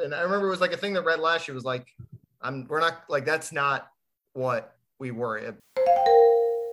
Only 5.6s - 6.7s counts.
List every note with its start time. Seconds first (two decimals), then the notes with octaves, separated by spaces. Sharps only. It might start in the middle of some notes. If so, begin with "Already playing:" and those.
5.77 C5
5.86 F5
5.96 G5
6.06 A#4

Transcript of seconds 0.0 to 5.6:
And I remember it was like a thing that Rhett Lashlee was like, I'm we're not like that's not what we worry.